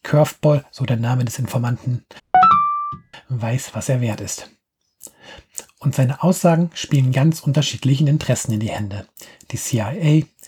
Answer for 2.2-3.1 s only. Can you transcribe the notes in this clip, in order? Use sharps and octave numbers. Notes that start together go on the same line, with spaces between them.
F#5
E6
D6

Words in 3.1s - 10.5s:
weiß, was er wert ist. Und seine Aussagen spielen ganz unterschiedlichen Interessen in die Hände. Die CIA,